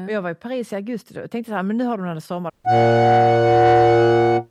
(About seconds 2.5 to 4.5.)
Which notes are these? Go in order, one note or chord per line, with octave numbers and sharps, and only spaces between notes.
A#2 F#5